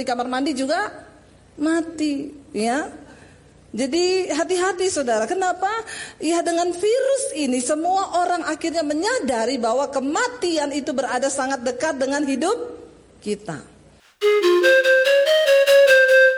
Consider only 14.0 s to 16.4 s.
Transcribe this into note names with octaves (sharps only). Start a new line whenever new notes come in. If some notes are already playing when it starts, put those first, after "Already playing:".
G#4
F4
C5
C5
C#5
D#5
C#5
C#5
C5
C5